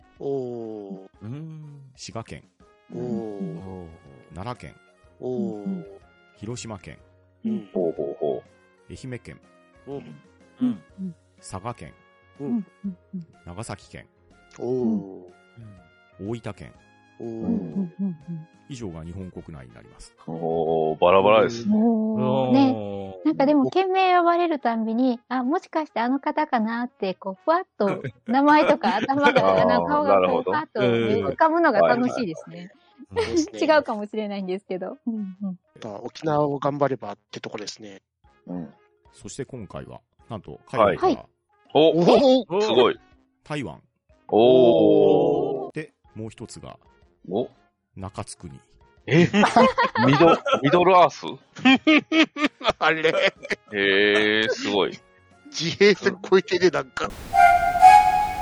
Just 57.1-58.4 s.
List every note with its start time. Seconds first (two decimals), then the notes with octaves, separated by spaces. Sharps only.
57.33 F5 G5
57.81 F#5 G#5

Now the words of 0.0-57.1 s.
おう。うん。滋賀県、おう。奈良県、おう。広島県、うん。ほうほうほ愛媛県、うん。うん。佐賀県、うんうん長崎県、おう。大分県、以上が日本国内になります。う。おー、バラバラですうんね。ね。ねなんかでも、県名呼ばれるたんびに、あ、もしかしてあの方かなって、こう、ふわっと、名前とか 頭あが、ーあの顔がふわっとうん浮かぶのが楽しいですね。違うかもしれないんですけど。うんうん沖縄を頑張ればってとこですね。うん。そして今回は、なんと、海外から、はいおおおすごい。台湾おー。で、もう一つがお中津国。えミド、ミドルアース？あれ、へえー、すごい。自閉線超えてね、なんか。